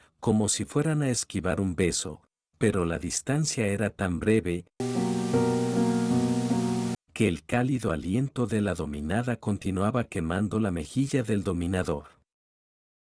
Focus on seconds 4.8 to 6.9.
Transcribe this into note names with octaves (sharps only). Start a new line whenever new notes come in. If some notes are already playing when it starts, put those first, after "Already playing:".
Already playing: B2 G4
F#3 A#3
B2 A#4
F#3 A#3
B2
F#3 A#3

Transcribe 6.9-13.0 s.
que el cálido aliento de la dominada continuaba quemando la mejilla del dominador.